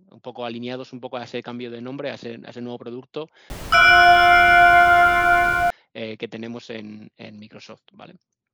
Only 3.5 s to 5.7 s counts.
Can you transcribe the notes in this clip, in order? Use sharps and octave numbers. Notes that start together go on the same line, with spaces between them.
F4 F5 E6 F#6 D7